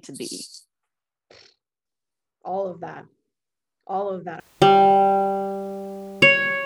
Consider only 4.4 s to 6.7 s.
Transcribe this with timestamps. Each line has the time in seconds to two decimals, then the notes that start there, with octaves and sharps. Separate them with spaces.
4.62 G3
6.22 C#5